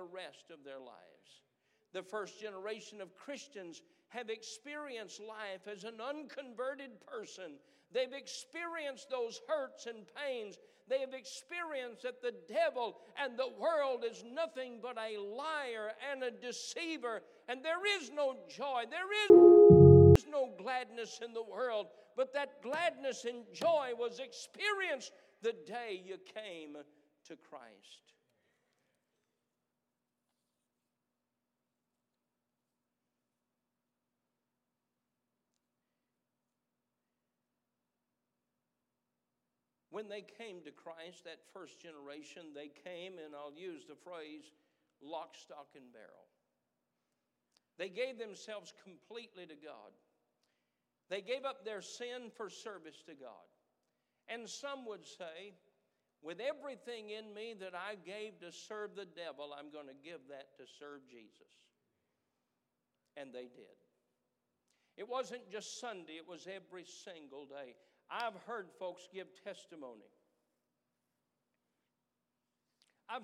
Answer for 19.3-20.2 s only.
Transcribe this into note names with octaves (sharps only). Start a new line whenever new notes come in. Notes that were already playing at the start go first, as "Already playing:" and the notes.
Already playing: F4 G#4
F#2 C#3 F3